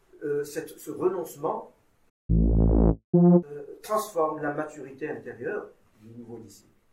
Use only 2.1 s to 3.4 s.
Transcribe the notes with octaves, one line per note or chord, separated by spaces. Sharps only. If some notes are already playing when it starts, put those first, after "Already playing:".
A1
F3